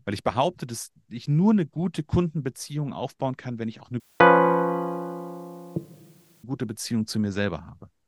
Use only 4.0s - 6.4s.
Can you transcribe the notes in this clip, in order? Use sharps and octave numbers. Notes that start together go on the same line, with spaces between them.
F3 C#4 B4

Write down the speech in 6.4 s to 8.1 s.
gute Beziehung zu mir selber habe.